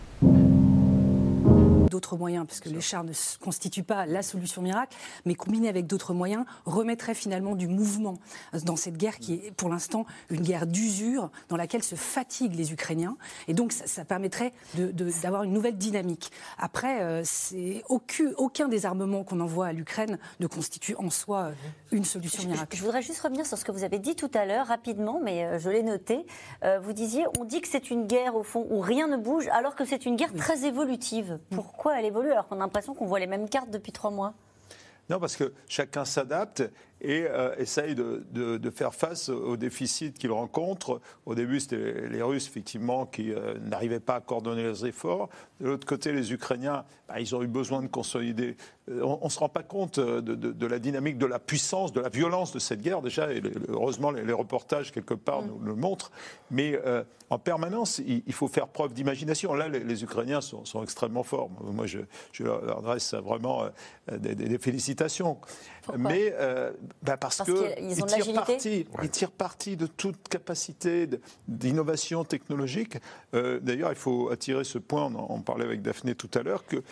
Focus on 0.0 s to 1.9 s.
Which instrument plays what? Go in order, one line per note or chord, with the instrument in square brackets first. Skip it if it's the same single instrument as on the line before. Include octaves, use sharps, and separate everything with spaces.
[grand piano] G1 F2 C3
F1 D#2 D#3 G#3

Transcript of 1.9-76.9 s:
d'autres moyens, parce que les chars ne constituent pas la solution miracle, mais combiné avec d'autres moyens, remettrait finalement du mouvement dans cette guerre qui est pour l'instant une guerre d'usure dans laquelle se fatiguent les Ukrainiens. Et donc, ça, permettrait d'avoir une nouvelle dynamique. Après, euh, c'est aucun, aucun des armements qu'on envoie à l'Ukraine ne constitue en soi euh, une solution miracle. Je, voudrais juste revenir sur ce que vous avez dit tout à l'heure, rapidement, mais euh, je l'ai noté. vous disiez, on dit que c'est une guerre, au fond, où rien ne bouge, alors que c'est une guerre très évolutive. Pourquoi elle évolue alors qu'on a l'impression qu'on voit les mêmes cartes depuis trois mois? Non, parce que chacun s'adapte et euh, essaye de, faire face aux déficits qu'ils rencontrent. Au début, c'était les Russes, effectivement, qui euh, n'arrivaient pas à coordonner leurs efforts. De l'autre côté, les Ukrainiens, bah, ils ont eu besoin de consolider. Euh, on ne se rend pas compte de, la dynamique, de la puissance, de la violence de cette guerre, déjà, et heureusement, les, reportages, quelque part, mm. nous le montrent. Mais en permanence, il, faut faire preuve d'imagination. Là, les, Ukrainiens sont, extrêmement forts. Moi, je, leur adresse vraiment des, félicitations. Mais bah, parce, qu'ils tirent parti, ils tirent parti de toute capacité d'innovation technologique. Euh, d'ailleurs, il faut attirer ce point, on en parlait avec Daphné tout à l'heure, que